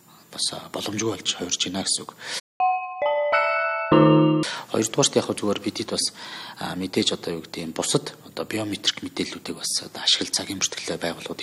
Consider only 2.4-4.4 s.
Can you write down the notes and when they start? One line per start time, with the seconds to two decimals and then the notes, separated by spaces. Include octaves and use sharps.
2.60 F#5
3.02 D5 A5
3.32 E5 A5 E6 F#6 C#7 E7
3.92 D#3 D#4 F4 A#5 D6 F7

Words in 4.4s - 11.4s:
Хоёрдугаарт яг зүгээр бидэд бас мэдээж одоо юу гэдэг юм бусад одоо биометрик мэдээллүүдийг бас одоо ашиглаж цагийн бүртгэлээ байгууллагууд